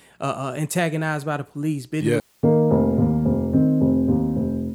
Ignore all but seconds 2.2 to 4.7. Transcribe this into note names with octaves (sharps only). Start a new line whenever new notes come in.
D#3 A#3
F1
D#2
F1
D#3 C4
F1
D#2
F1